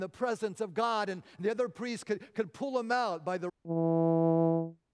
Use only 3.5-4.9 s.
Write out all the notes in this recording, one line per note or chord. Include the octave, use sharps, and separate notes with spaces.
E3